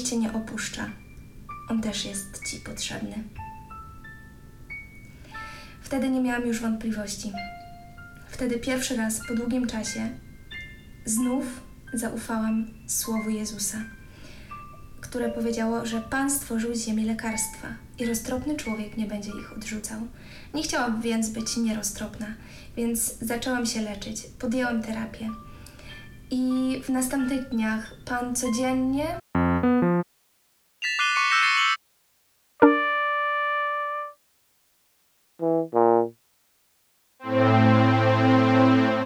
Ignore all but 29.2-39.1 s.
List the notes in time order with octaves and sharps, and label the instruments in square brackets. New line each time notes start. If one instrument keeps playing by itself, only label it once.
[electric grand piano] F2
B3
F3
[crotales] A6 B6 E7 F7
D6 F#6 C7 D#7 G7
C#6 D6 C#7 D#7
E6 F#6 G6 A#6 C#7 E7
A6 C7 C#7 G7
C#7 F#7 G7
[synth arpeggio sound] D4 A#4 [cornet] D5
[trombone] E3
A#2
[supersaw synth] A2 C4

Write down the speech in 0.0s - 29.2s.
Cię nie opuszcza. On też jest Ci potrzebny. Wtedy nie miałam już wątpliwości. Wtedy pierwszy raz po długim czasie znów zaufałam Słowu Jezusa, które powiedziało, że Pan stworzył z ziemi lekarstwa i roztropny człowiek nie będzie ich odrzucał. Nie chciałam więc być nieroztropna, więc zaczęłam się leczyć, podjęłam terapię. I w następnych dniach Pan codziennie